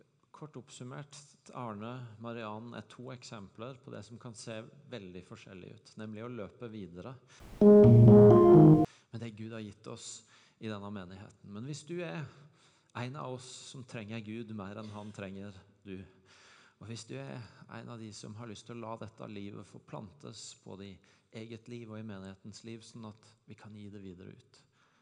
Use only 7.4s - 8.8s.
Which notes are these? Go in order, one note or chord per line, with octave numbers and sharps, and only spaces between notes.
G#3
A#2
G#3
F4
D#3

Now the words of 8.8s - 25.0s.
med det Gud har gitt oss i denne menigheten. Men hvis du er en av oss som trenger Gud mer enn han trenger du, og hvis du er en av de som har lyst til å la dette livet få plantes både i eget liv og i menighetens liv, sånn at vi kan gi det videre ut.